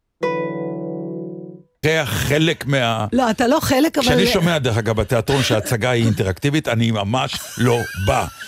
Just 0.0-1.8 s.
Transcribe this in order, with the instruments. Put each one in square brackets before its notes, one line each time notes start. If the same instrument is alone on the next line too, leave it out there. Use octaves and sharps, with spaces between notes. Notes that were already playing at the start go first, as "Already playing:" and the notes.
[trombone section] D3 E3 F#3 [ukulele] B4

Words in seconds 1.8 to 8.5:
חלק מה... לא, אתה לא חלק, אבל... כשאני שומע, דרך אגב, בתיאטרון שההצגה היא אינטראקטיבית, אני ממש לא בא.